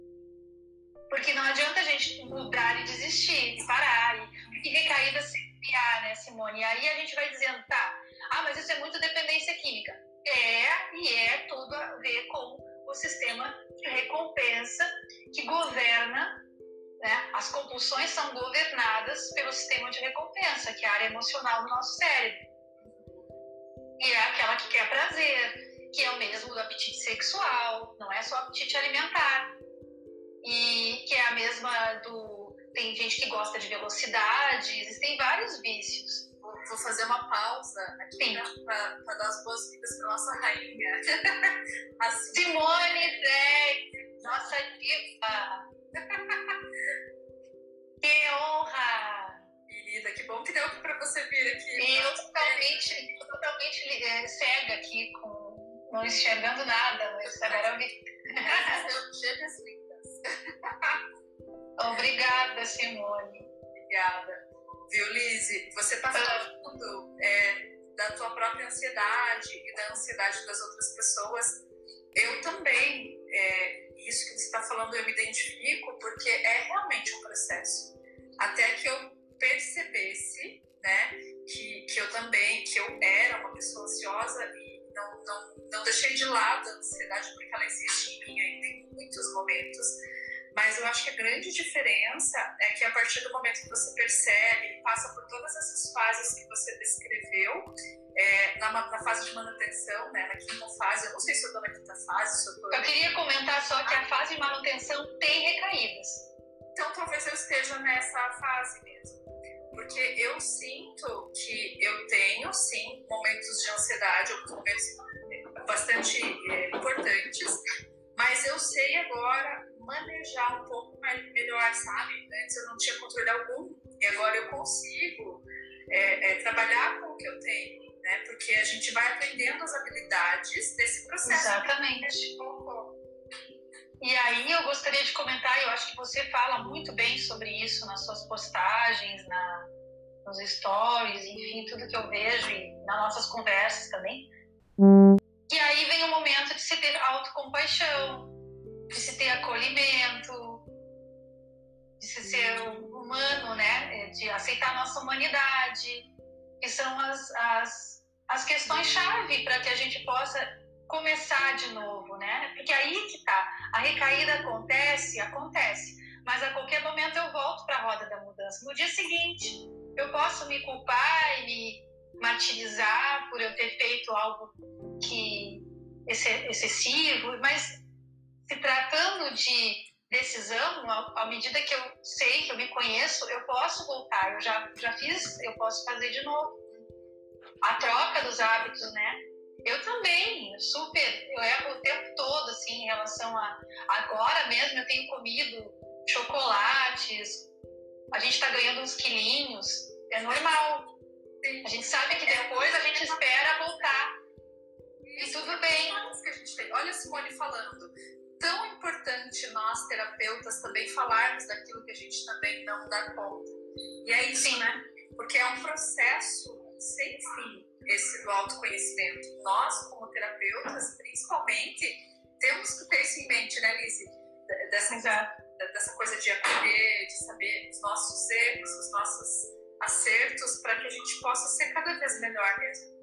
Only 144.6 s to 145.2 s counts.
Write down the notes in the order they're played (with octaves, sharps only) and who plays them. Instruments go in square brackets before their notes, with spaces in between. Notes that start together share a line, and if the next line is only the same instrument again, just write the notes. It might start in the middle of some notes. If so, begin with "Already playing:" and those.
[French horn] G3